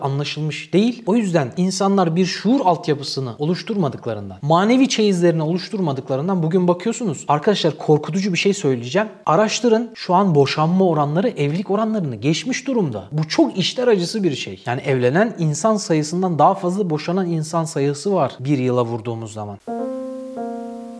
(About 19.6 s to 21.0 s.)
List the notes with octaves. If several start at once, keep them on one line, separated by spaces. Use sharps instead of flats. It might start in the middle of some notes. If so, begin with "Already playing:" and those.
A#3
C4
A#3